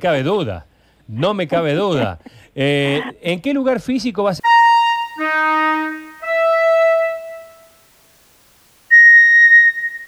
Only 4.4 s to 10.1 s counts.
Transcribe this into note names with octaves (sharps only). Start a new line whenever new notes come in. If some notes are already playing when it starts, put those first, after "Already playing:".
A#5
D#4
E5
A#6